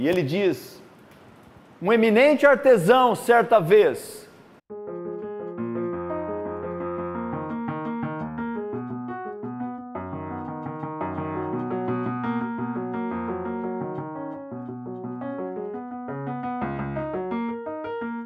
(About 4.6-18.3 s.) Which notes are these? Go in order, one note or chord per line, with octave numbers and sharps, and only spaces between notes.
G#3
F3
G#3
G#3
F3
A#2
F3
F2
D#4
G#3
F2
F3
F2
F2
A#3
D#3
A#3
D#3
A#3
D#3
D#2
A#3
G#3
B2
B2
F#4
G#3
B2
B3
B3
F#2
D#3
B3
D#3
D#3
D#3
F#2
D#3
F#3
B2
F#3
B2
B2
A#3
A#3
B2
F#3
A#3
F2
F#3
A#3
F#3
D#3
D#3
C#4
C#4
B2
B2
F#3
B2
C#4
F#3
G#3
B3
B3
C#3
B3
B3
C#2
C#2
D#4
F#3
A#3
A#4
D#4
A#4
A#3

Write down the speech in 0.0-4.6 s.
E ele diz: Um eminente artesão, certa vez,